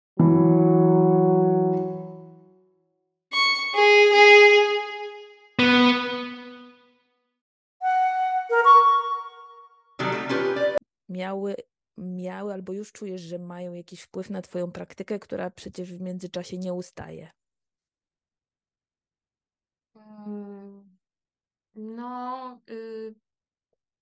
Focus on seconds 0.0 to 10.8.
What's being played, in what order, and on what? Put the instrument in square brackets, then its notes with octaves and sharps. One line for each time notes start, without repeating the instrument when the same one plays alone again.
[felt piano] E3 [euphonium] F#3
[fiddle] C#6
G#4
G#4
[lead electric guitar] B3
[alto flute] F#5
A#4
C#6
[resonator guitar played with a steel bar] C3 D#3 F#3 G3 A4
A3 D#4
C#4 F4 G4 B4
D5